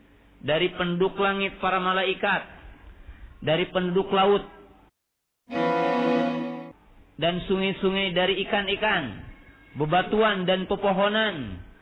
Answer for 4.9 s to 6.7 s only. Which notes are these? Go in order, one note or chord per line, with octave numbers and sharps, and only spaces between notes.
E3 F3 B3 C#4 B4 F5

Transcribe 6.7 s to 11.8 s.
Dan sungai-sungai dari ikan-ikan bebatuan dan pepohonan.